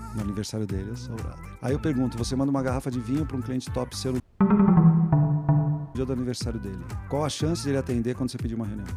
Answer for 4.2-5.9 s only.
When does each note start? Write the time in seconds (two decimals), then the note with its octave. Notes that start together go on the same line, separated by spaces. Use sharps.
4.41 G3
4.50 G#3
4.59 G3
4.68 F3
4.77 E3
5.12 D3
5.49 D3